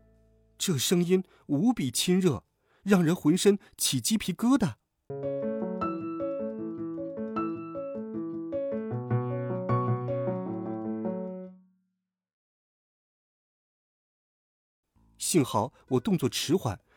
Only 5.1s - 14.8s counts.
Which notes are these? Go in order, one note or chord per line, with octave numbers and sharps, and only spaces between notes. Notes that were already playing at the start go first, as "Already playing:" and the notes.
Already playing: C#3
C#4
A3
F#3
E3 E6
E3
C#4
A3
E3
E3
C#4
A3
E3 E6
E3
C#4
A3
E3
E3
C#4
A3
B2
B2
C#4
F#3
B2 C#6
B2
C#4
F#3
A2
A2
A3
F#3